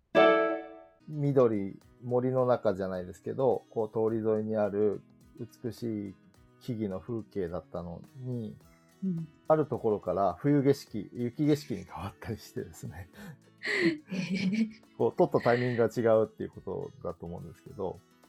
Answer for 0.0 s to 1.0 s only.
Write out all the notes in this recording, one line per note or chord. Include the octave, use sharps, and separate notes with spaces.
E4 A4 D5 F#5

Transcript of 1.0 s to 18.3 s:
緑、森の中じゃないですけど、こう通り沿いにある美しい木々の風景だったのに、うん、あるところから冬景色、雪景色に変わったりしてですね、え。こう、撮ったタイミングが違うっていうことだと思うんですけど、